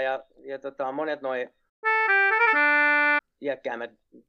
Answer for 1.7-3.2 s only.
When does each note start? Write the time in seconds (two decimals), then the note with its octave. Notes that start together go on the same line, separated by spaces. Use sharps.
1.85 A4
2.08 G4
2.31 A4
2.39 A#4
2.47 A4
2.55 D4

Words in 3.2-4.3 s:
iäkkäämmät